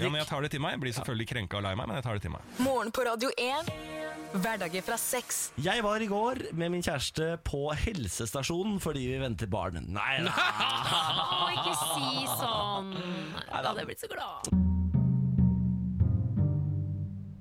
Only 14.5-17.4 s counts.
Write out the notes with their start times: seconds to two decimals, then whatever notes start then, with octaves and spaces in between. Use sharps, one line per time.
14.52 E2 F#3
14.94 C3 F#3 G#3
15.38 D#2 B2 F#3
15.99 F2 G#2 B2 F3
16.36 G2 D3 D#3 G3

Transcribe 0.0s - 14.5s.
ja, men jeg tar det til meg. Jeg blir selvfølgelig krenka og lei meg, men jeg tar det til meg. Morgen på Radio 1. Hverdager fra 6 Jeg var i går med min kjæreste på helsestasjonen fordi vi venter barn. Nei da. Å, ikke si sånn. Da hadde jeg blitt så glad.